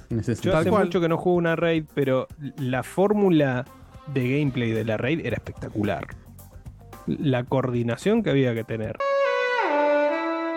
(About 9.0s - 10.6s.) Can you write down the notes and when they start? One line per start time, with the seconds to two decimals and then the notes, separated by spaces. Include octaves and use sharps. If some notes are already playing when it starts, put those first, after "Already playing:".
Already playing: C#5
9.25 B4
9.68 D4
10.11 E4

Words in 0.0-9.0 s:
en ese Yo hace cual. mucho que no juego una raid, pero la fórmula de gameplay de la raid era espectacular. La coordinación que había que tener.